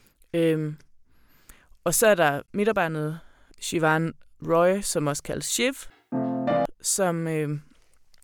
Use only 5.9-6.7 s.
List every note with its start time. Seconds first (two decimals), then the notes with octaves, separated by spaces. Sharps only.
6.12 C3 F3 A3
6.47 C3 E3 G#3 D5 F5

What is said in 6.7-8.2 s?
som øh,